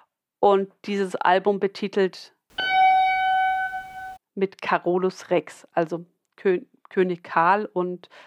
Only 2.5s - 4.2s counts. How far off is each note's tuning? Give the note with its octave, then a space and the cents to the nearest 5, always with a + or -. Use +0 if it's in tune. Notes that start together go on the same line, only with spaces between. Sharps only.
F#5 +35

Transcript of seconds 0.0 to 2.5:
Und dieses Album betitelt